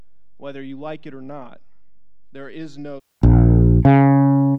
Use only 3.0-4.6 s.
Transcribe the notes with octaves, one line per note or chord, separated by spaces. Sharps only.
A#1
C#3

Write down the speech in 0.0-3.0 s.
whether you like it or not. There is no